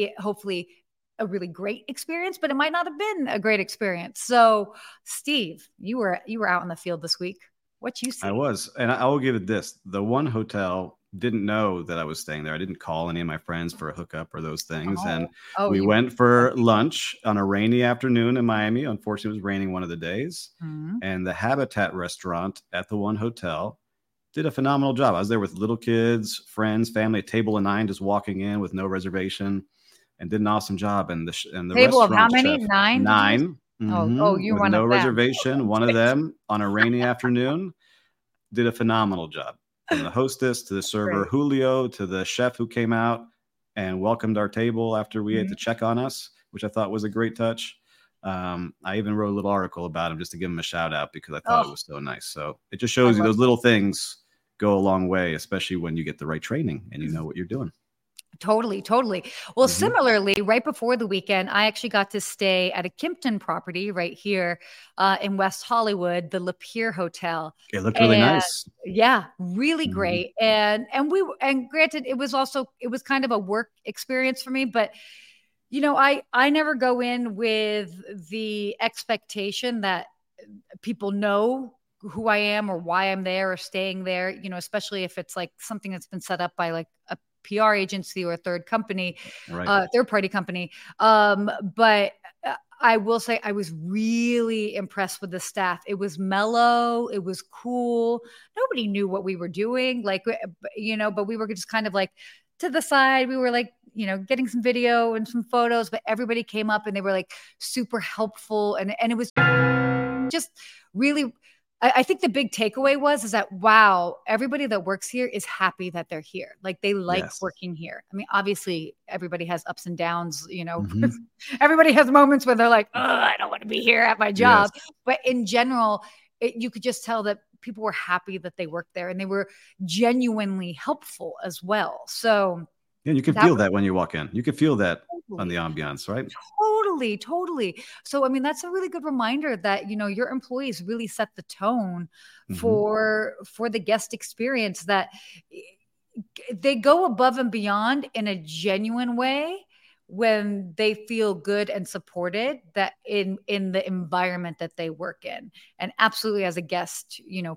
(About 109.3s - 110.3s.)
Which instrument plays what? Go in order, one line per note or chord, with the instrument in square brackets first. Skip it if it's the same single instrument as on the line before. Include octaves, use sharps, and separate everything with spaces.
[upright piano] C2 [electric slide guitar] C4 B4 G#5 [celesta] F6 A6 F7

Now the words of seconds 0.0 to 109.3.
it hopefully a really great experience, but it might not have been a great experience. So Steve, you were you were out in the field this week. What you see? I was, and I I will give it this: the one hotel didn't know that I was staying there. I didn't call any of my friends for a hookup or those things, and oh, we went for lunch on a rainy afternoon in Miami. Unfortunately, it was raining one of the days, Mhm. and the Habitat restaurant at the one hotel did a phenomenal job. I was there with little kids, friends, family, a table of nine, just walking in with no reservation, and did an awesome job. And the sh- and the Table of how many? chef- Nine? Nine. Oh, Mhm, oh, you with one no of them. reservation. One of them on a rainy afternoon did a phenomenal job. From the hostess to the server Great. Julio to the chef who came out and welcomed our table after we Mm-hmm. had to check on us, which I thought was a great touch. Um, I even wrote a little article about him just to give him a shout out because I thought Oh. it was so nice. So it just shows you those little things go a long way, especially when you get the right training and you know what you're doing. Totally, totally. Well, Mhm. similarly, right before the weekend, I actually got to stay at a Kimpton property right here uh, in West Hollywood, the La Peer Hotel. It looked really And- nice. Yeah, really Mhm. great. And and we and granted, it was also it was kind of a work experience for me, but you know, I I never go in with the expectation that people know who I am or why I'm there or staying there, you know, especially if it's like something that's been set up by like a PR agency or a third company, Right. uh, third party company. Um, but uh, I will say I was really impressed with the staff. It was mellow, it was cool. Nobody knew what we were doing, like, uh, you know, but we were just kind of like to the side. We were like, you know, getting some video and some photos, but everybody came up and they were like super helpful. And, and it was